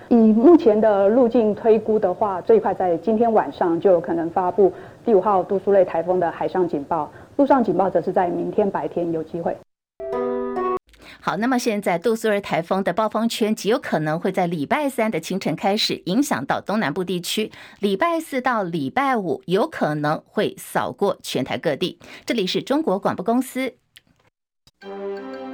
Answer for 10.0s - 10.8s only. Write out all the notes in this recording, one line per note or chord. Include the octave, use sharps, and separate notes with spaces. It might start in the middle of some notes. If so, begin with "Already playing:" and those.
Already playing: G4 E5
B3
F#4